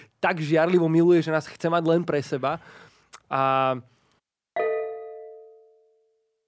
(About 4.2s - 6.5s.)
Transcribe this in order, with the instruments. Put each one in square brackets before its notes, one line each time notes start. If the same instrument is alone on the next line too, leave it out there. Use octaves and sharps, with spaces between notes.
[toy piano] A4 D#5 F5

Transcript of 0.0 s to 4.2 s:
tak žiarlivo miluje, že nás chce mať len pre seba. A